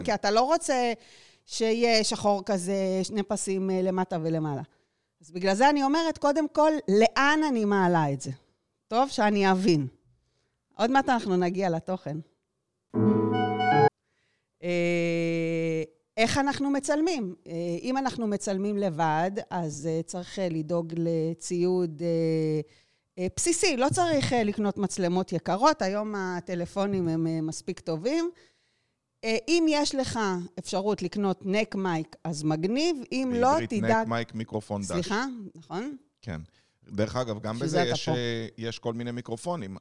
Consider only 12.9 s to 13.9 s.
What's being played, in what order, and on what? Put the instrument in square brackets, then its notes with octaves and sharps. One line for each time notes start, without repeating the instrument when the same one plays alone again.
[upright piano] A2 G#3 B3
[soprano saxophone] F#5
F#5
[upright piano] D3 [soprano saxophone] G#5